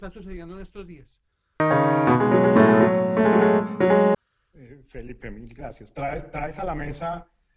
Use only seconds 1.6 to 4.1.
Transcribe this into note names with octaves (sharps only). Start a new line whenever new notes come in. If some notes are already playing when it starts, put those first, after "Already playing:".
Already playing: D#3 D#4
C#3 C#4
B2 B3
G#3
F#3
G#3
A2 A3
G#3
F#3
A3
G#3
F#3
G#3
F#3
G#3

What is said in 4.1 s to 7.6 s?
Eh, Felipe, mil gracias. Traes, traes a la mesa